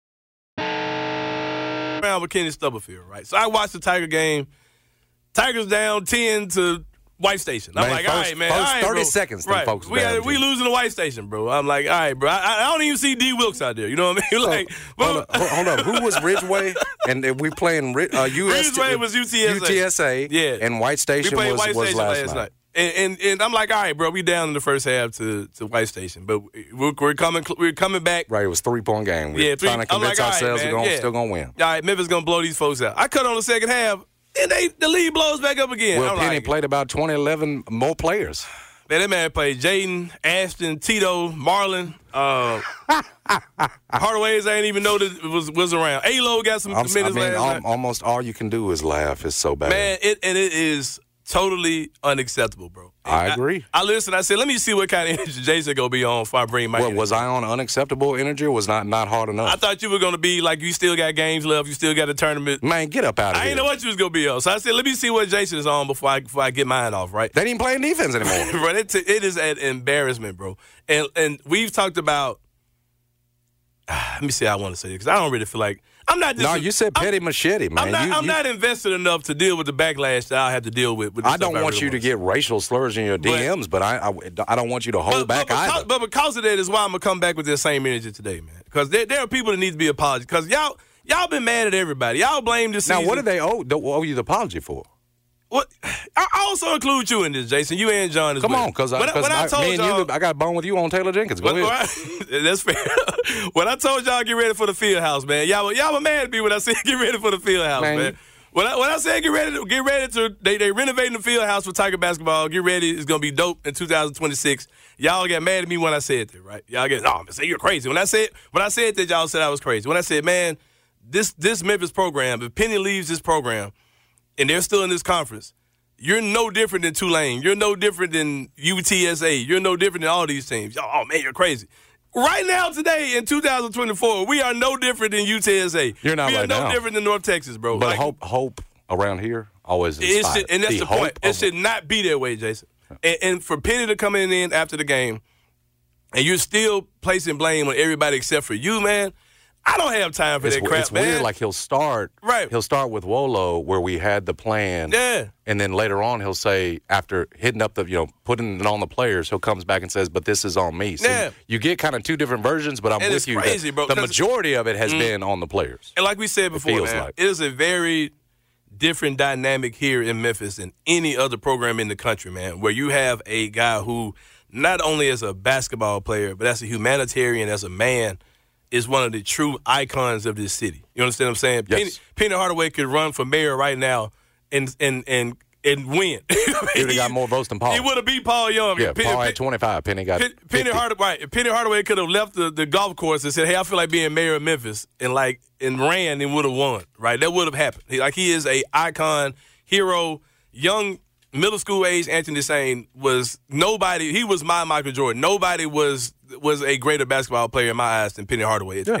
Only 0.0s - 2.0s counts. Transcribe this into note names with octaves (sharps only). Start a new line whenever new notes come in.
D#4 A4